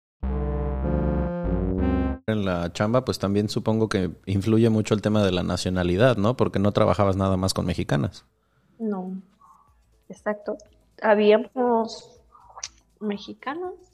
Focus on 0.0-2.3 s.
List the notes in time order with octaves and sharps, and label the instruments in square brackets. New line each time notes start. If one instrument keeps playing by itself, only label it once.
[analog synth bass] C2 [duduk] D3
[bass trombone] D2 [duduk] F3
[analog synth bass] A1 [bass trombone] F#2
[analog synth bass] C#2 [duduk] C4